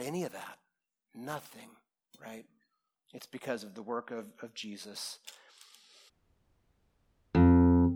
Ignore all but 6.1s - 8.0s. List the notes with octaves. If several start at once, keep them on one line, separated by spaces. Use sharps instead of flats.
F2